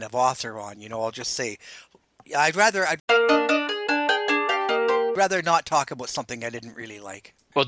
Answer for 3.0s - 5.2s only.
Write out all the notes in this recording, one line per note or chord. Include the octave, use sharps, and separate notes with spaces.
A#3 F5
D4 D#5
D4 D#5
G#4
D4 G#5
G#4 G5
D4 G#5
G4 F5
A#3 D#5
G4 C5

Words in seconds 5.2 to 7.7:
rather not talk about something I didn't really like. well,